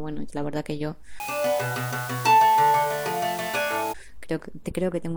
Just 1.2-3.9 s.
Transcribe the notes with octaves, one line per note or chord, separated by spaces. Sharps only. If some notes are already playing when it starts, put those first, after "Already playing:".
Already playing: G#5
D4
B3
B2
B2
B2
B2
A3 A5
A3
D3
D3
A3
F3
A3
A3
D4 G#5
A2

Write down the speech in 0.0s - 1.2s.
Bueno, la verdad que yo